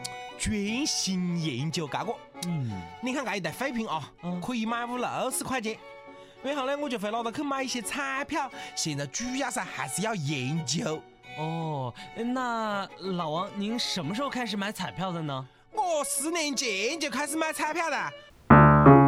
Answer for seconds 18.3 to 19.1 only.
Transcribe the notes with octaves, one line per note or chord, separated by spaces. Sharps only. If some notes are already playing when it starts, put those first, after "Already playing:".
D2
C#3